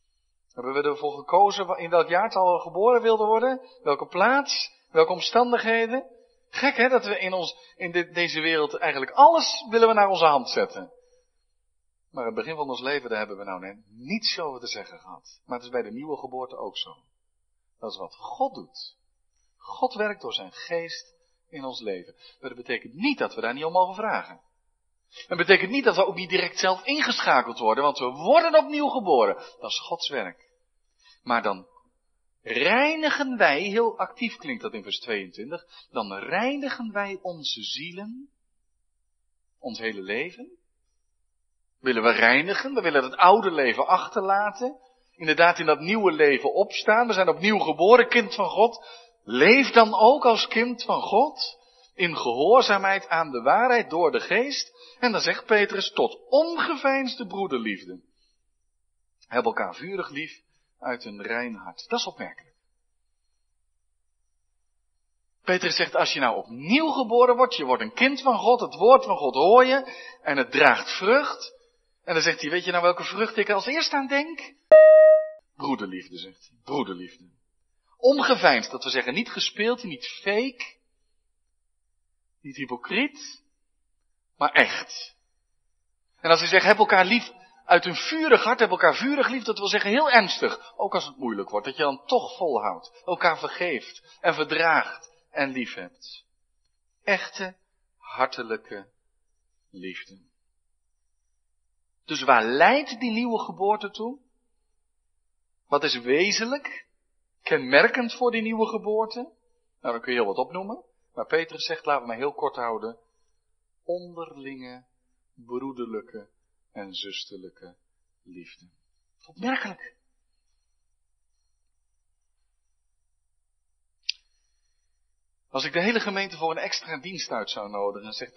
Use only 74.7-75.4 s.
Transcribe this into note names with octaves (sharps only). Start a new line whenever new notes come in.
D#5